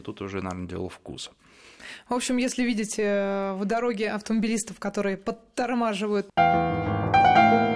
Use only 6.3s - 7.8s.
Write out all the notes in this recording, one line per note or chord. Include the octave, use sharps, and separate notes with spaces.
E2 F5 G5
E2
G#1
G#1
E1
G5
E1
F#5
A2 F5 G5
A#3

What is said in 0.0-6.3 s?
и тут уже, наверное, дело вкуса. В общем, если видите э, в дороге автомобилистов, которые подтормаживают